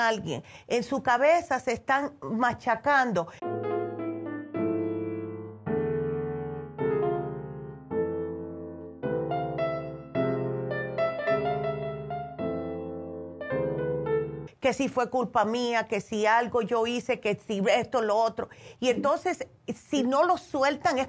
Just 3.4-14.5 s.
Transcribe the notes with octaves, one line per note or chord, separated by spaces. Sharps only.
A2 G#3 B3 F4
G#4
F4
E4
D4
G#2 F3 A3 E4
E2 D3 A3
D2 C3 F3 G#3 A4
G#4
F4
G#4
F2 E3 A3 A4
D2 C3 E3 A3 C4 B4
F5
E5
C2 C3 F3 G#3 C4 E5
D5
E5
D5
D2 C3 G#3 E5
F5
E5
E5
F5
F2 E3 A3 C4 E5
D5
D2 C3 E3 G#3 B3 C5
B4
A4